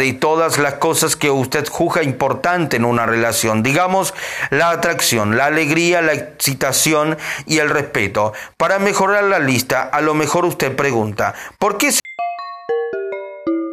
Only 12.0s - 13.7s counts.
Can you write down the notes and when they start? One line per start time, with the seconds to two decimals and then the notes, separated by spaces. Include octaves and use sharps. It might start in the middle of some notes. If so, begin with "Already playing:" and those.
12.05 C7
12.19 F5
12.39 C#6
12.69 A#4
12.93 G4
13.12 D5
13.47 E4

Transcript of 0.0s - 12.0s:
de todas las cosas que usted juzga importante en una relación, digamos la atracción, la alegría, la excitación y el respeto. Para mejorar la lista, a lo mejor usted pregunta, ¿por qué es